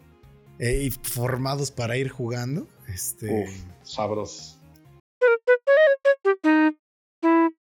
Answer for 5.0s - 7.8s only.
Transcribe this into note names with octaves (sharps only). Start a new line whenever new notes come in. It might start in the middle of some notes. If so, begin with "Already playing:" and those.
B4
A#4
B4
C#5
D#5
C#5
C#5
G4
D#4
E4